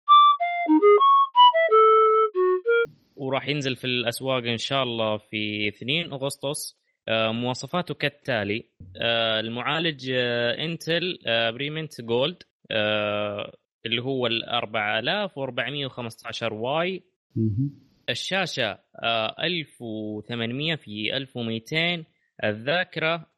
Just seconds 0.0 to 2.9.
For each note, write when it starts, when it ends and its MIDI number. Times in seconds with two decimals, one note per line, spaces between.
0.08 0.31 86
0.39 0.64 77
0.67 0.79 63
0.80 0.96 68
0.99 1.22 85
1.35 1.47 83
1.53 1.66 76
1.70 2.25 69
2.34 2.54 66
2.65 2.82 70